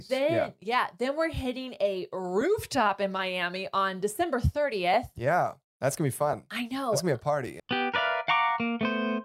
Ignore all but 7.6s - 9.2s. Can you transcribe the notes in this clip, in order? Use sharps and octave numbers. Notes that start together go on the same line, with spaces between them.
B3 G4
A#4 B4 D5 E5 F5
F5 F#5 A#5 C#6 D6
A#3
A3 B3 C5